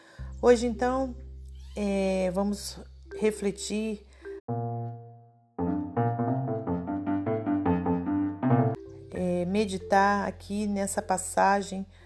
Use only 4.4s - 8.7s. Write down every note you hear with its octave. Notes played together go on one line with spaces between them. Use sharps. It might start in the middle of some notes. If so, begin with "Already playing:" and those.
A#2
F2
G2
A#2
A#2
C3
A2
F2
G2
G2
A2
G2
F2
F2
G2
C3
A#2
A2